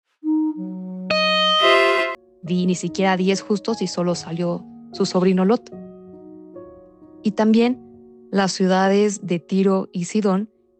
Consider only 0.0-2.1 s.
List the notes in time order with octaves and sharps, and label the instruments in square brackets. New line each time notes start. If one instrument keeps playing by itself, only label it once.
[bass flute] D#4
F#3
[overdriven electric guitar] D#5
[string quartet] F4 C5 E5 [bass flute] G4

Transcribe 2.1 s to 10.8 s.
ni siquiera diez justos y solo salió su sobrino Lot. Y también las ciudades de Tiro y Sidón